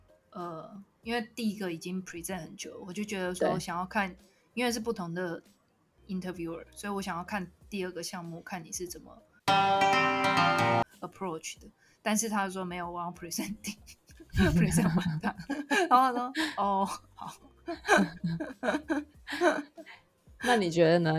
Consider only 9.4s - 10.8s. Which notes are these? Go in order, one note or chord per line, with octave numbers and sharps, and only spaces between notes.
G3
G4
C4
G3
F3
A#2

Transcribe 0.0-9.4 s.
呃，因为第一个已经 present 很久，我就觉得说想要看，因为是不同的 interviewer，所以我想要看第二个项目，看你是怎么